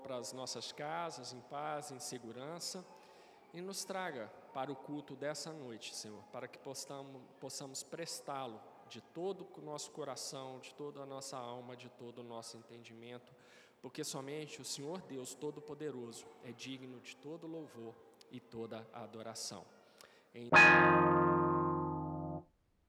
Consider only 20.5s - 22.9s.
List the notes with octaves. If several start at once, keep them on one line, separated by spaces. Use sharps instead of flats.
F2 D#3 F3 G#5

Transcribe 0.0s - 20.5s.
para as nossas casas, em paz, em segurança, e nos traga para o culto dessa noite, Senhor, para que possamos, possamos prestá-lo de todo o nosso coração, de toda a nossa alma, de todo o nosso entendimento, porque somente o Senhor Deus Todo-Poderoso é digno de todo louvor e toda adoração. Em